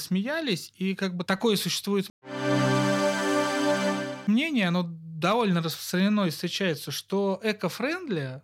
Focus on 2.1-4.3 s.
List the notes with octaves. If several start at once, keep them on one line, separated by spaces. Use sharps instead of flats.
C3 G3 D4 D5 G6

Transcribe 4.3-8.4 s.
мнение, оно довольно распространено и встречается, что эко-френдли